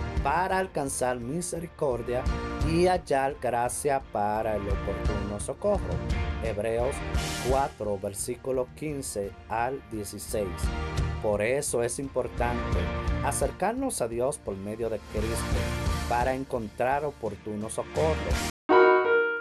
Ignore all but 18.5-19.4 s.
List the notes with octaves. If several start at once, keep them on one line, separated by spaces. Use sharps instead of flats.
D#4 F#4 A#4 B5
A#4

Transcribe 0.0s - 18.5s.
para alcanzar misericordia y hallar gracia para el oportuno socorro. Hebreos 4, versículo 15 al 16. Por eso es importante acercarnos a Dios por medio de Cristo para encontrar oportuno socorro,